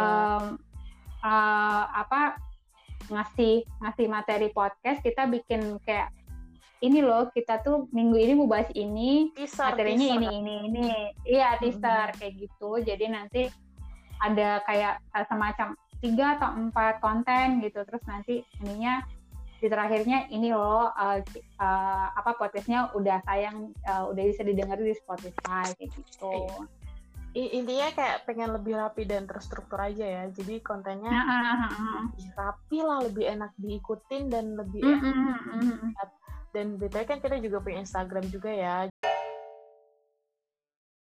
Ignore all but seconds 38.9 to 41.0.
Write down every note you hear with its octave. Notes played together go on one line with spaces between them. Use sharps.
A4 D5 E5 F#5 G5 A#5